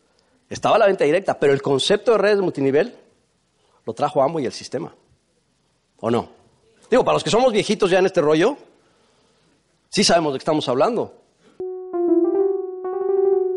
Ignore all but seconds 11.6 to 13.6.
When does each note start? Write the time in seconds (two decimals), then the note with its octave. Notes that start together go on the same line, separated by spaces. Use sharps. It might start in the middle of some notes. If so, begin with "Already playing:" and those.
Already playing: F#4
11.93 F4
12.08 E4
12.24 G4
12.35 G4
12.39 F#4
12.84 F#4
12.93 G4
13.01 F#4
13.09 G4
13.17 F#4
13.25 G4
13.33 F#4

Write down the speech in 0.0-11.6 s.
Estaba la venta directa, pero el concepto de redes multinivel lo trajo Amo y el sistema. ¿O no? Digo, para los que somos viejitos ya en este rollo, sí sabemos de qué estamos hablando.